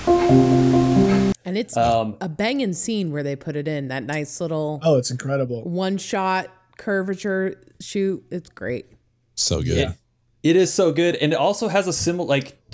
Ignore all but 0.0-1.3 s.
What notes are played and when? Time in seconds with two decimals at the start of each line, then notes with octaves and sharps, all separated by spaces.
0.07 F4
0.29 C3
0.51 F4
0.73 F4
0.96 G3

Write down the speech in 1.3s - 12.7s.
And it's Um, a banging scene where they put it in that nice little Oh, it's incredible. one shot curvature shoot. It's great. So good. It, it is so good, and it also has a similar like